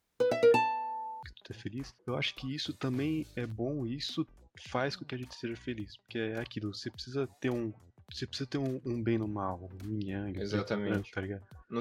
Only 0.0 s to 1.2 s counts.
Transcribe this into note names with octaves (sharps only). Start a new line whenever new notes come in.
B4
E5
A#4
A5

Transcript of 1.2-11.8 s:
que tudo é feliz, eu acho que isso também é bom, isso faz com que a gente seja feliz. Porque é aquilo, você precisa ter um. você precisa ter um, um bem no mal, um yang, Exatamente. tá ligado? Não